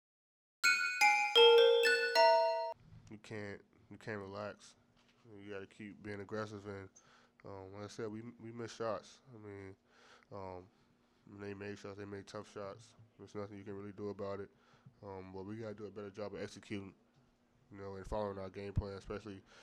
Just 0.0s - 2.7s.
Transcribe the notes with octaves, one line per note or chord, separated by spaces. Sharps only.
F6 F#6 C#7 D#7
G#5 C7 D7
A#4 A5
C5
F#6 A6 E7
E5 A#5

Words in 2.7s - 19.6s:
you can't you can't relax. You got to keep being aggressive, and um, like I said, we we missed shots. I mean, um, they made shots, they made tough shots. There's nothing you can really do about it. Um, but we got to do a better job of executing, you know, and following our game plan, especially